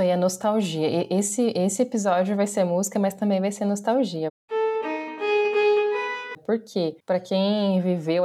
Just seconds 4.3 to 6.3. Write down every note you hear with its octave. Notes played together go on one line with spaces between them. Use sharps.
A4
D#4
G#4
G#4
B4